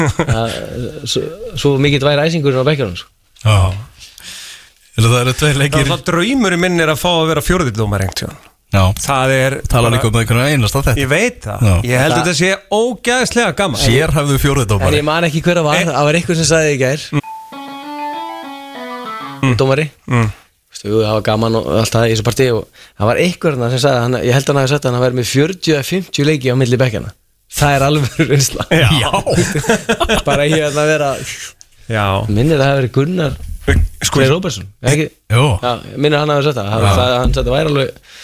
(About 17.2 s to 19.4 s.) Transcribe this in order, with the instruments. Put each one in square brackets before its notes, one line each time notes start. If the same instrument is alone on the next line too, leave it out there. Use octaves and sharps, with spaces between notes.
[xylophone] A5
[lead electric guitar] C#4
C#4
[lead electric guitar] D4 [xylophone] A5
[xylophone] A5
[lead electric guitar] E4 [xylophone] A5
[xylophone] G5
[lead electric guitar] C#4
[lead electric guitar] B3 [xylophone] E5
[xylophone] D6
[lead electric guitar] A3 [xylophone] E6
[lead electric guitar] C#3 [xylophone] D6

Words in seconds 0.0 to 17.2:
Að, svo, svo mikill væri æsingurinn á bekkjunum sko. Já. Það eru tveir Það leikir er það draumurinn minn er að fá að vera Já, Það er tala líka um einhvern veginn einast Ég þetta veit það, Já. ég held að þetta sé ógæðslega gaman. Sérhæfðu En fjóruðdómari ég man ekki hver að var. Það var eitthvað sem sagði í gær,